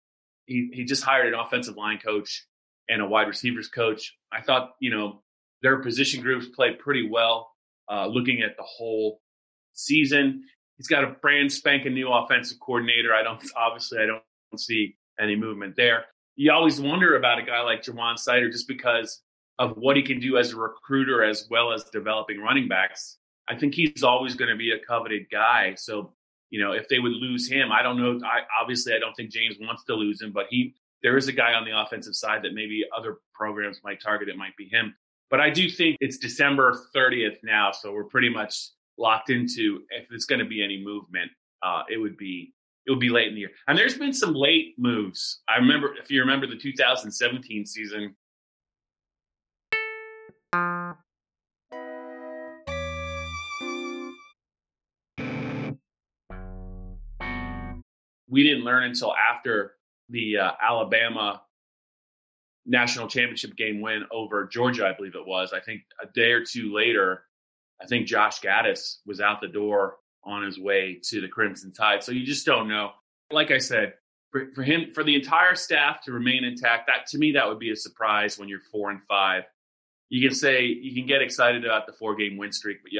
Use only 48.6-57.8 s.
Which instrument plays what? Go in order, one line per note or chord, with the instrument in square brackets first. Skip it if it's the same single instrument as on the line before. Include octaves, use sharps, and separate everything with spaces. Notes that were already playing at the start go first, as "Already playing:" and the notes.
[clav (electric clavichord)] A4
F3
[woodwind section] C4 E4 D#5 [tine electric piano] B4 F#5 B5
[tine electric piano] E2 B6 [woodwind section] C#5 [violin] D6
[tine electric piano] C4 D4 [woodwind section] F4
[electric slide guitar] B2 D3 A3 B3 C4
[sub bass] D1 [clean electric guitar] F#2
[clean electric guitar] C2 F3 F#4 [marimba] F2 B3